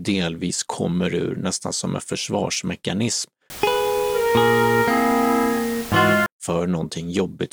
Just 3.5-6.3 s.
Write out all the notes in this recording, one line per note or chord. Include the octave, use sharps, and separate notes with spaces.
G#4 B4
A#4
A#2 G#4
A#3 C4 E4 G#4
G#2 E3 G#3 F4 F#4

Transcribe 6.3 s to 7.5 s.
för någonting jobbigt